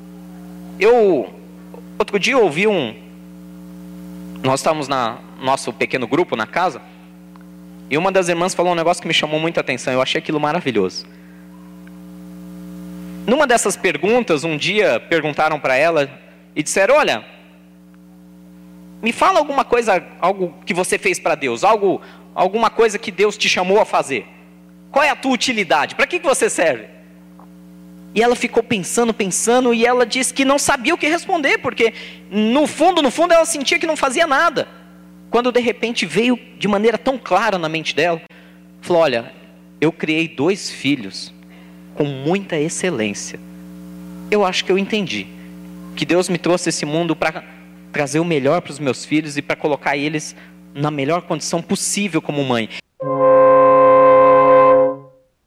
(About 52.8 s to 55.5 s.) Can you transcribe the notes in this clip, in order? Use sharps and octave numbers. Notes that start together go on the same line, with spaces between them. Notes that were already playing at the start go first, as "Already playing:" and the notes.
C#3 C5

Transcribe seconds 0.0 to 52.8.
Eu, outro dia, ouvi um. Nós estávamos na, nosso pequeno grupo na casa, e uma das irmãs falou um negócio que me chamou muita atenção. Eu achei aquilo maravilhoso. Numa dessas perguntas, um dia perguntaram para ela e disseram: Olha, me fala alguma coisa, algo que você fez para Deus, algo, alguma coisa que Deus te chamou a fazer. Qual é a tua utilidade? Para que, que você serve? E ela ficou pensando, pensando, e ela disse que não sabia o que responder, porque no fundo, no fundo, ela sentia que não fazia nada. Quando de repente veio de maneira tão clara na mente dela, falou: Olha, eu criei dois filhos com muita excelência. Eu acho que eu entendi que Deus me trouxe esse mundo para trazer o melhor para os meus filhos e para colocar eles na melhor condição possível como mãe.